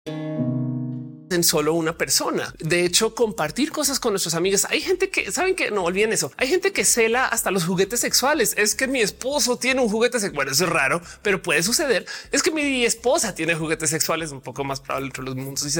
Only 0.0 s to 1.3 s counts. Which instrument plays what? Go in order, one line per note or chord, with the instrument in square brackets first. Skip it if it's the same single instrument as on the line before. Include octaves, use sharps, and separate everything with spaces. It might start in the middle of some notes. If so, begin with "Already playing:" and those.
[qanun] D#3 C#4
[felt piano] C3 B3